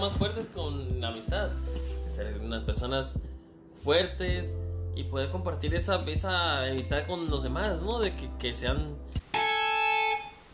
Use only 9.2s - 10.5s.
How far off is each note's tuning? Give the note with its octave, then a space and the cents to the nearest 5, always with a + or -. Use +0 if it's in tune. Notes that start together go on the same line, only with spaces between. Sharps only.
A4 +0 G#5 +0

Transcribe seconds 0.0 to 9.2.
más fuertes con la amistad. Ser unas personas fuertes y poder compartir esa, esa amistad con los demás, ¿no? De que, que sean